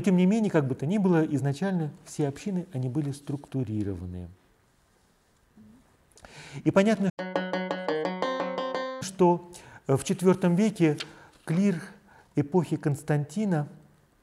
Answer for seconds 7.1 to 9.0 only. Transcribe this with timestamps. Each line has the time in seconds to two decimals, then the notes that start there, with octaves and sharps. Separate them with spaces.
7.19 F#3
7.36 F#3
7.53 F#3
7.71 F#3
7.88 D#3
8.05 F#3
8.22 C4
8.40 F#3
8.58 C4
8.75 C4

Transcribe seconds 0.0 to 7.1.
тем не менее, как бы то ни было, изначально все общины, они были структурированные. И понятно,